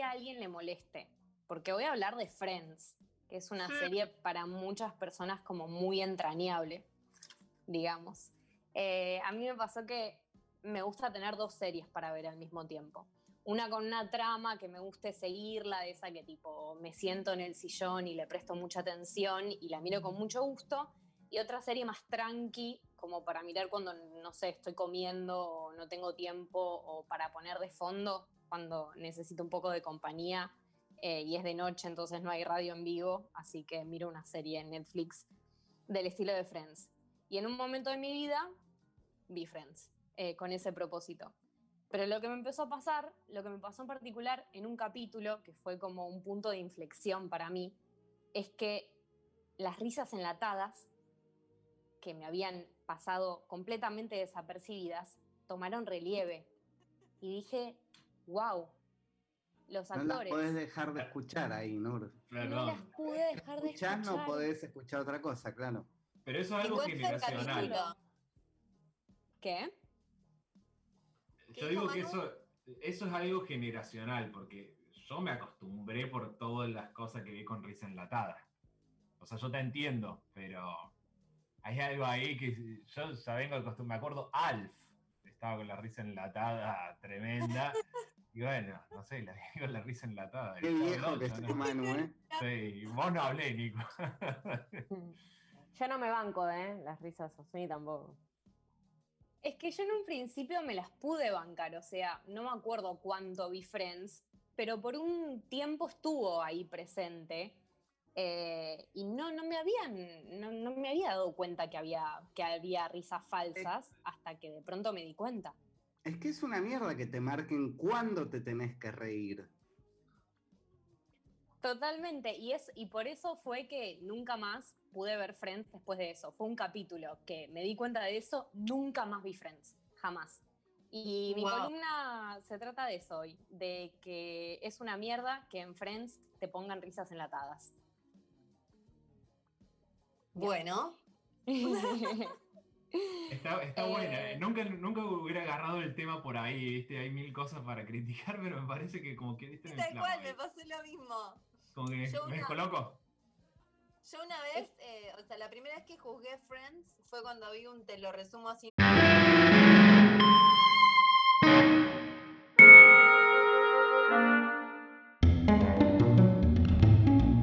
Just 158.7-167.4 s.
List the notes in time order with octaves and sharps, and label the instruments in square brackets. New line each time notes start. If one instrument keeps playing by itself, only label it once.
[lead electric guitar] G2
F3 E4
F#3 G#3
C6
D#4 C#5
[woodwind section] C4 G#4 A#4 [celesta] C#7
[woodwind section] A#3 D4
[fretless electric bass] E2
G#3
G2
D4
A#2
F#3
D#2
E2
D1
G#2
C#4
A#1